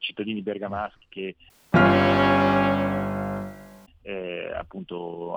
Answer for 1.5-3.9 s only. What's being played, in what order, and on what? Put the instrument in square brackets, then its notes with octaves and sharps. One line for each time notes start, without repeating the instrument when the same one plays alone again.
[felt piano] G1 F4 F6 [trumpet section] G3 C#4